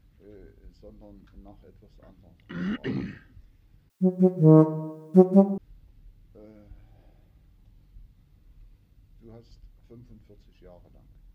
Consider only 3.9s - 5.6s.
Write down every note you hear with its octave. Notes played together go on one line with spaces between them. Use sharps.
F#3
F#3
D#3
F#3
G3